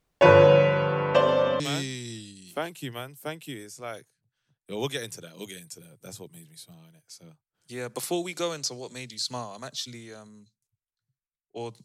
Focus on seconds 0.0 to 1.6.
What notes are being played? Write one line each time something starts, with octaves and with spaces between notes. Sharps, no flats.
G2 D3 F3 B4 C#5
C5 D5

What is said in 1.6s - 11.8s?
man. Thank you, man. Thank you. It's like, yo, we'll get into that. We'll get into that. That's what made me smile in it. So Yeah, before we go into what made you smile, I'm actually, um, or